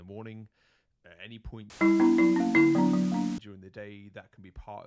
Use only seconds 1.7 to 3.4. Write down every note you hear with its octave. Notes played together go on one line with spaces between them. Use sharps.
G3 E4
B3 D4 E4
F#3 E4
A#3 C#4
D3 E4
F#3 B3 D4
F#3
A#3 D4